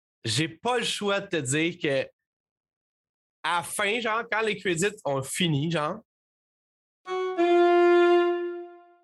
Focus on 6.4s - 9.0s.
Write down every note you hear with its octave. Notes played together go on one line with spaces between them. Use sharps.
F#4
F4